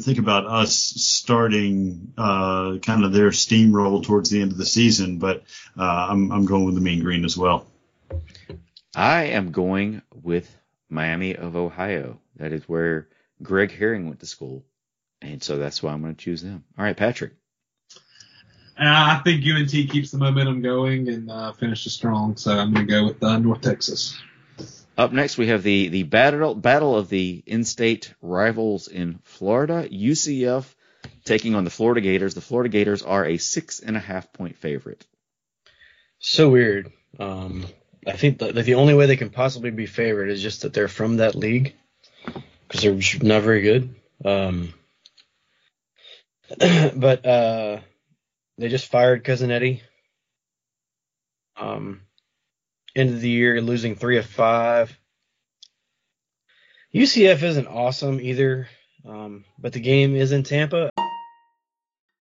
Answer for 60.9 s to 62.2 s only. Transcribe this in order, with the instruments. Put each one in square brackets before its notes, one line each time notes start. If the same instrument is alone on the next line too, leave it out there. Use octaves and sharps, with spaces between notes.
[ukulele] A#5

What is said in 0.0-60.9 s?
think about us starting uh kind of their steamroll towards the end of the season, but uh, I'm I'm going with the Mean Green as well. I am going with Miami of Ohio. That is where Greg Herring went to school, and so that's why I'm going to choose them. All right, Patrick. Uh, I think UNT keeps the momentum going and uh, finishes strong, so I'm going to go with uh, North Texas. Up next, we have the the battle battle of the in-state rivals in Florida. UCF taking on the Florida Gators. The Florida Gators are a six and a half point favorite. So weird. Um, I think that the only way they can possibly be favored is just that they're from that league because they're not very good. Um, but uh, they just fired cousin Eddie. Um, end of the year losing three of five. UCF isn't awesome either, um, but the game is in Tampa.